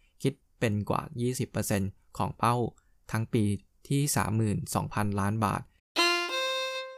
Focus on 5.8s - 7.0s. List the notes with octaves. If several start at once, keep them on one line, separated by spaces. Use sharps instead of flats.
F4
C5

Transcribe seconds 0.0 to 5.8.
คิดเป็นกว่า 20%ของเป้า ทั้งปีที่ 32,000 ล้านบาท